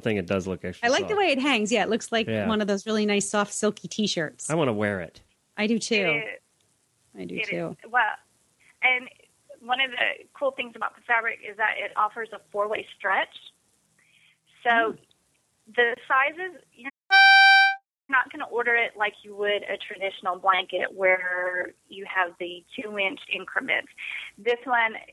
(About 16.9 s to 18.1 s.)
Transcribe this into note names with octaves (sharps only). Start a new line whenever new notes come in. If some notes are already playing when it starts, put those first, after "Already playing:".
G5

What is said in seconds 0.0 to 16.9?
thing it does look extra I like soft. the way it hangs. Yeah, it looks like Yeah. one of those really nice, soft, silky T-shirts. I want to wear it. I do too. It is. I do It too. is. Well, and one of the cool things about the fabric is that it offers a four-way stretch. So mm. The sizes, you're